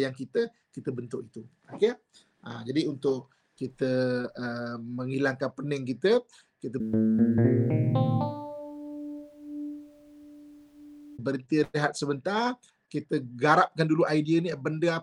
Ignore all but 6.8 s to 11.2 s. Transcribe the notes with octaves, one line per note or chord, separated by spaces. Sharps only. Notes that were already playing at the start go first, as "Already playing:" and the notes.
Already playing: A2
A2
A#2
A#2
C3
D#3
C4
D4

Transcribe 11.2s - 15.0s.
berhenti rehat sebentar, kita garapkan dulu idea ni benda